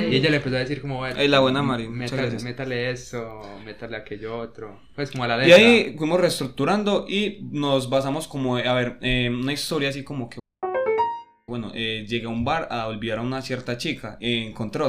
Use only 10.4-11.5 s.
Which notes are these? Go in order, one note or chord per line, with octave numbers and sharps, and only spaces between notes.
F#4
C5
A4
A#5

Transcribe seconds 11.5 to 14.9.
bueno, eh, llegué a un bar a olvidar a una cierta chica, eh, encontré a